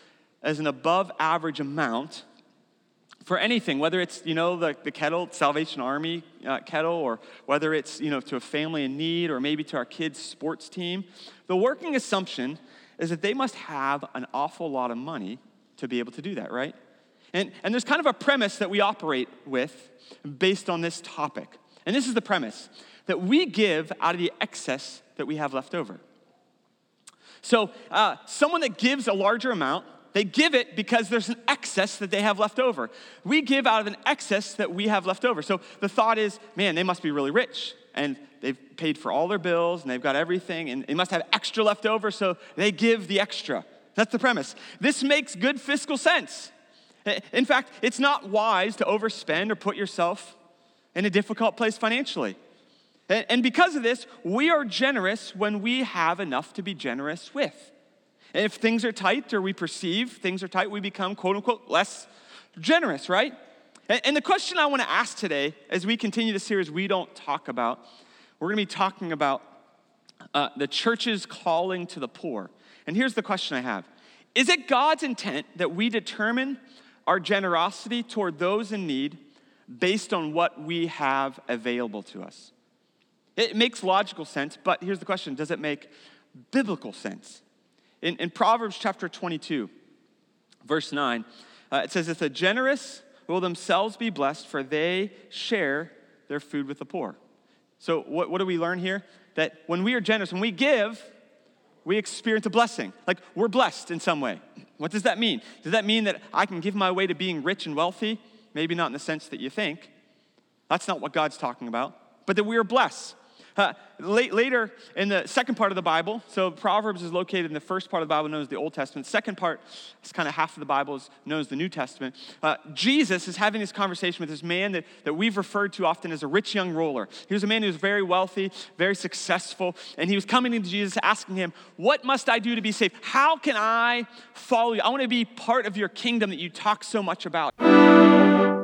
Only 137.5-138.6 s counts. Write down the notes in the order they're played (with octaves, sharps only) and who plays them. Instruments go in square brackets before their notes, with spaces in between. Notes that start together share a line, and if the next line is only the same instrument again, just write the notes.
[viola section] G3 B3 D4 E4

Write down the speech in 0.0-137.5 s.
as an above average amount for anything, whether it's, you know, the, the kettle, Salvation Army uh, kettle, or whether it's, you know, to a family in need, or maybe to our kids' sports team, the working assumption is that they must have an awful lot of money to be able to do that, right? And, and there's kind of a premise that we operate with based on this topic. And this is the premise that we give out of the excess that we have left over. So, uh, someone that gives a larger amount, they give it because there's an excess that they have left over. We give out of an excess that we have left over. So, the thought is, man, they must be really rich and they've paid for all their bills and they've got everything and they must have extra left over, so they give the extra. That's the premise. This makes good fiscal sense. In fact, it's not wise to overspend or put yourself in a difficult place financially. And because of this, we are generous when we have enough to be generous with. And if things are tight or we perceive things are tight, we become quote unquote less generous, right? And the question I want to ask today, as we continue the series, we don't talk about, we're going to be talking about uh, the church's calling to the poor. And here's the question I have Is it God's intent that we determine our generosity toward those in need based on what we have available to us? It makes logical sense, but here's the question Does it make biblical sense? In, in Proverbs chapter 22, verse 9, uh, it says, If the generous will themselves be blessed, for they share their food with the poor. So, what, what do we learn here? That when we are generous, when we give, we experience a blessing. Like we're blessed in some way. What does that mean? Does that mean that I can give my way to being rich and wealthy? Maybe not in the sense that you think. That's not what God's talking about. But that we are blessed. Uh, later in the second part of the Bible, so Proverbs is located in the first part of the Bible known as the Old Testament. Second part is kind of half of the Bible is known as the New Testament. Uh, Jesus is having this conversation with this man that, that we've referred to often as a rich young ruler. He was a man who was very wealthy, very successful, and he was coming to Jesus asking him, What must I do to be saved? How can I follow you? I want to be part of your kingdom that you talk so much about.